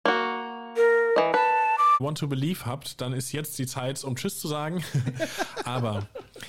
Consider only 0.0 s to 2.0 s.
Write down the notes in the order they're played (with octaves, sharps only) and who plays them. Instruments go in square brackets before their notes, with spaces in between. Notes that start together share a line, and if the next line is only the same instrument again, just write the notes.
[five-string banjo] A#3 F#4
[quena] A#4
[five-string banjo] E3 D#5
[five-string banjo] B4 [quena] A5
[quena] D6